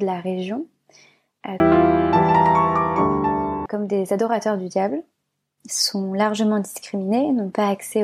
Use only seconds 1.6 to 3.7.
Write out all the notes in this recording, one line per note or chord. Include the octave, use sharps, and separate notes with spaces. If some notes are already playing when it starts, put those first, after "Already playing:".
Already playing: E2 E3 G3 E4 G4
F4
E2 E3 G3 A5
A5
A#5
A#5
C#6
D6
D2 D3 G3 C#6
A5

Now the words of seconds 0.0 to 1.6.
de la région euh,